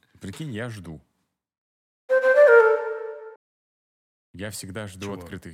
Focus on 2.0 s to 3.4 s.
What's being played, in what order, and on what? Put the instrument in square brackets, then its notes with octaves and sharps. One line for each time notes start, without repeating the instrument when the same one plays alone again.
[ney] C5
C5
D5
A#4
A4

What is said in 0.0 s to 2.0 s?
Прикинь, я жду.